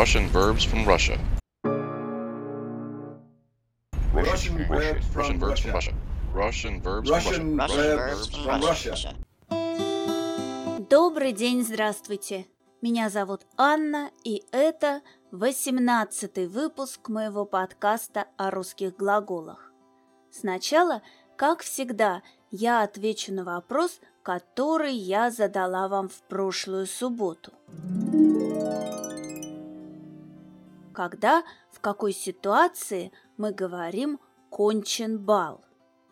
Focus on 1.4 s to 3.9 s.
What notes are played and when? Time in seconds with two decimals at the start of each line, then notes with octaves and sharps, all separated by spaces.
1.64 A#2 D3 G#4 C#5 D#5 D6